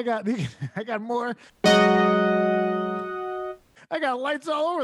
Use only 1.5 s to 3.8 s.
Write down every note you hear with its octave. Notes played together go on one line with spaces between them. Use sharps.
F#3 G#3 F#4 D#5 F#5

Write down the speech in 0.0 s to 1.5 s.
got I got more.